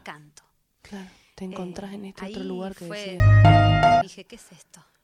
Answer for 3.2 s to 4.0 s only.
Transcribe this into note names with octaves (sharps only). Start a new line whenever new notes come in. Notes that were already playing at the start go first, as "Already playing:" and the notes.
Already playing: G#1 D#5
D#3 F5
F5